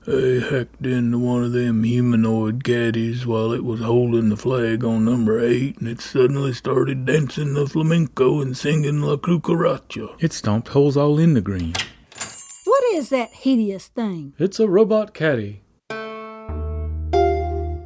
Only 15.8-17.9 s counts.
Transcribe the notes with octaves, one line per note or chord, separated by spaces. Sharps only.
A3
D#2
F4 G4 F5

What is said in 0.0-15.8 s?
They hacked into one of them humanoid caddies while it was holding the flag on number eight, and it suddenly started dancing the flamenco and singing La Cucaracha. It stomped holes all in the green. What is that hideous thing? It's a robot caddy.